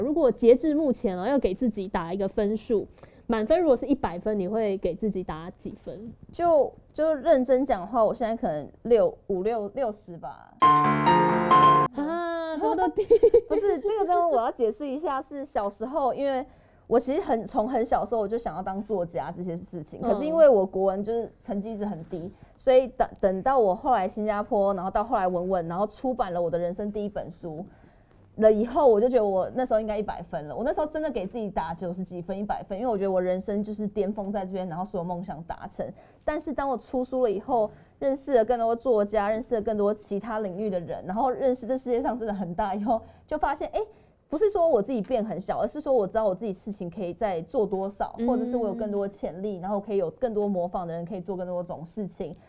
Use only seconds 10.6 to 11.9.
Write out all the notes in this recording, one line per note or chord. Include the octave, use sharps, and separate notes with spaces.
D3 C6
D2
F3 A#5
D2
D3 C6
C6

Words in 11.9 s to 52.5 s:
啊，这么多低，不是这个呢，我要解释一下，是小时候，因为我其实很从很小时候我就想要当作家这些事情，可是因嗯为我国文就是成绩一直很低，所以等等到我后来新加坡，然后到后来文文，然后出版了我的人生第一本书。了以后，我就觉得我那时候应该一百分了。我那时候真的给自己打九十几分、一百分，因为我觉得我人生就是巅峰在这边，然后所有梦想达成。但是当我出书了以后，认识了更多作家，认识了更多其他领域的人，然后认识这世界上真的很大以后，就发现，哎、不是说我自己变很小，而是说我知道我自己事情可以再做多少，或者是我有更多的潜力，然后可以有更多模仿的人可以做更多种事情，